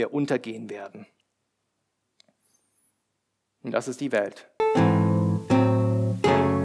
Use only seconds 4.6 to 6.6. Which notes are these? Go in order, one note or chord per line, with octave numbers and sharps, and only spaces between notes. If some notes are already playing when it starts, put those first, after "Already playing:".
Already playing: A4
G#2 E3 C4
A2 F#3 C4
F#2 C#3 F#3 A3 C#4 G#4